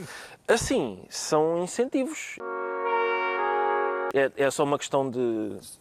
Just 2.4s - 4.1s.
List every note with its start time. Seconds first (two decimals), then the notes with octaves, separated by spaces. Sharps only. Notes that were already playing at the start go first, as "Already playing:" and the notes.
Already playing: A#3 C#4 F#4
2.83 A#4
3.37 G#4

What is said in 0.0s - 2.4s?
Assim, são incentivos.